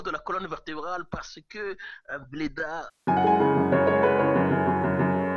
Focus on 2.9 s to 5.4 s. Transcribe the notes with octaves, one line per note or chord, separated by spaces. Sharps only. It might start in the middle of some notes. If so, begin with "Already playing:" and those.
F#2 G#5
F#5
G#3 G#5
C#3
F#2
F#2 C#5
G#3 C#5
G#3 B4
C#3 C#5
F#2
F#2
F#2
F#2
F#2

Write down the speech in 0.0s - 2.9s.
de la colonne vertébrale parce que un blédard